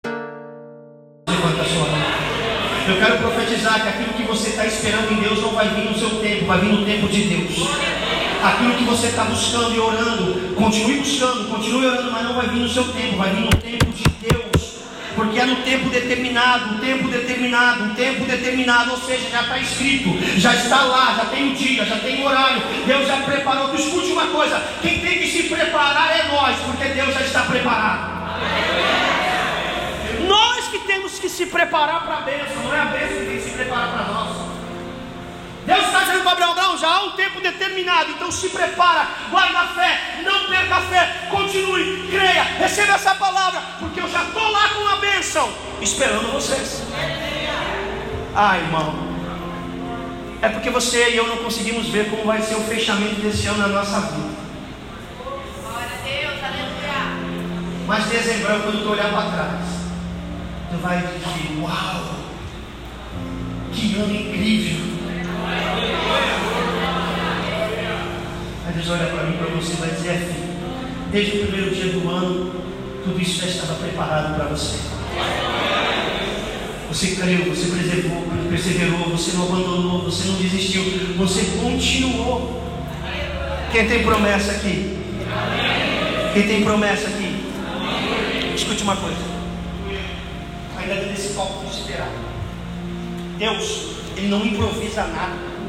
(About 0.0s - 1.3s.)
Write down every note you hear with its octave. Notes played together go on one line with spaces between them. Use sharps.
D3 A#3 D4 E5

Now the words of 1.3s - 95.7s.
Levanta a sua mão. Eu quero profetizar que aquilo que você está esperando em Deus não vai vir no seu tempo, vai vir no tempo de Deus aquilo que você está buscando e orando, continue buscando, continue orando, mas não vai vir no seu tempo, vai vir no tempo de Deus, porque é no tempo determinado, um tempo determinado, um tempo determinado, ou seja, já está escrito, já está lá, já tem o um dia, já tem o um horário, Deus já preparou. Escute uma coisa: quem tem que se preparar é nós, porque Deus já está preparado. Nós que temos que se preparar para a bênção, não é a bênção que tem que se preparar para nós. Deus está dizendo para Abraão, não, já há um tempo determinado, então se prepara, guarda a fé, não perca a fé, continue, creia, receba essa palavra, porque eu já estou lá com a bênção, esperando vocês. Ah, irmão, é porque você e eu não conseguimos ver como vai ser o fechamento desse ano na nossa vida. Mas dezembro, quando tu olhar para trás, tu vai dizer, uau, que ano incrível. Aí Deus olha para mim, para você e vai dizer, é filho, desde o primeiro dia do ano, tudo isso já estava preparado para você. Você creu, você preservou, perseverou, você não abandonou, você não desistiu, você continuou. Quem tem promessa aqui? Quem tem promessa aqui? Escute uma coisa. Ainda nesse palco considerado. Deus ele não improvisa nada.